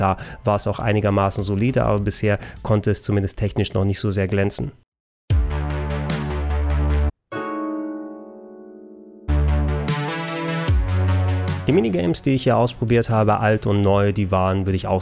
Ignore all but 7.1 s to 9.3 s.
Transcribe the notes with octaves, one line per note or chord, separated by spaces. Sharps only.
G#3 A3 D#4 E4 F#4 C#5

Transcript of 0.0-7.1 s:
da war es auch einigermaßen solide, aber bisher konnte es zumindest technisch noch nicht so sehr glänzen.